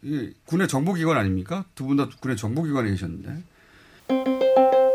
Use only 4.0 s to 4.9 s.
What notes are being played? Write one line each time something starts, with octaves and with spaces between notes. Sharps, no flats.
C4
C4
C5
C4
C5